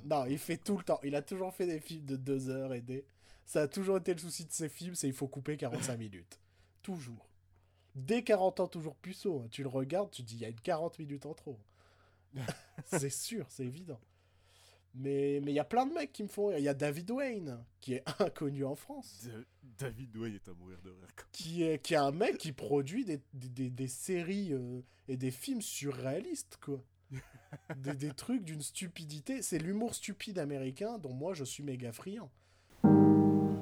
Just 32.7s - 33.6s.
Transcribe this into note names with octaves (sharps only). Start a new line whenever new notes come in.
G#2 D#3 G3